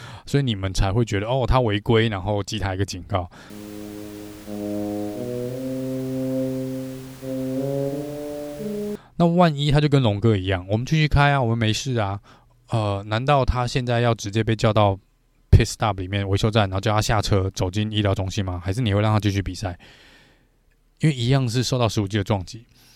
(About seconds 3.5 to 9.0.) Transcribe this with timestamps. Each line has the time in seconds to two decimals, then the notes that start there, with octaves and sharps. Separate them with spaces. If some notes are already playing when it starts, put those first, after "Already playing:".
Already playing: G#2
4.46 G#2
5.16 B2
5.50 C3
7.22 C3
7.57 C#3
7.92 D3
8.60 G#3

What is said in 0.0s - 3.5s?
所以你们才会觉得哦，他违规，然后记他一个警告。